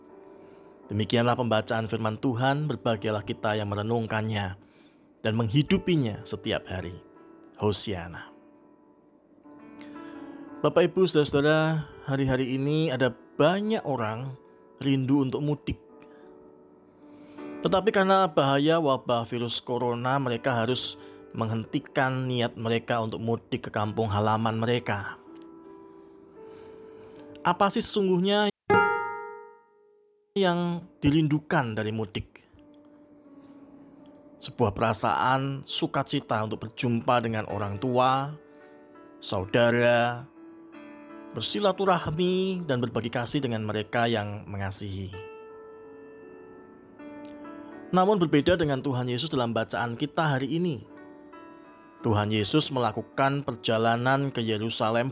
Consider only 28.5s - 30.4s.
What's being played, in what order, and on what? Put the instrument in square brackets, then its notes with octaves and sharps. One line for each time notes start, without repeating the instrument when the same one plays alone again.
[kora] G#4 A#4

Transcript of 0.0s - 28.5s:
Demikianlah pembacaan firman Tuhan, berbahagialah kita yang merenungkannya dan menghidupinya setiap hari. Hosiana. Bapak Ibu Saudara-saudara, hari-hari ini ada banyak orang rindu untuk mudik. Tetapi karena bahaya wabah virus corona, mereka harus menghentikan niat mereka untuk mudik ke kampung halaman mereka. Apa sih sesungguhnya